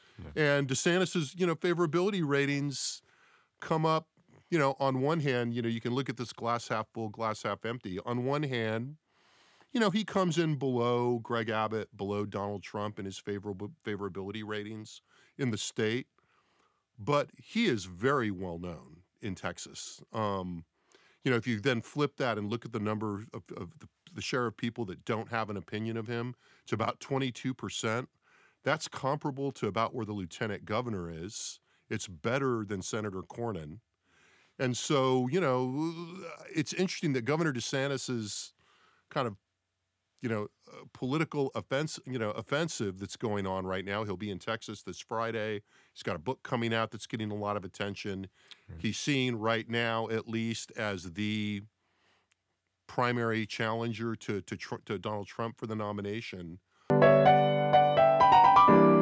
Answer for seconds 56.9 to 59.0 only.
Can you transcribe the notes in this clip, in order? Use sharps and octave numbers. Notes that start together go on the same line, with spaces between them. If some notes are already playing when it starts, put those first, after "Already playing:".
Already playing: D3 G3 B3 D4
C#5 E5
D5 F#5
D5 F#5
E5 G5
G5 B5
F#5 A#5
G5 B5
B5 D6
E3 G3 A#3 D4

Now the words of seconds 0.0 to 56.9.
yeah. and desantis's you know favorability ratings come up you know on one hand you know you can look at this glass half full glass half empty on one hand you know he comes in below greg abbott below donald trump in his favorable favorability ratings in the state but he is very well known in Texas. Um, you know, if you then flip that and look at the number of, of the, the, share of people that don't have an opinion of him, it's about 22%. That's comparable to about where the lieutenant governor is. It's better than Senator Cornyn. And so, you know, it's interesting that Governor DeSantis's kind of you know, uh, political offense, you know, offensive that's going on right now. He'll be in Texas this Friday. He's got a book coming out that's getting a lot of attention. Mm-hmm. He's seen right now, at least, as the primary challenger to to, to Donald Trump for the nomination.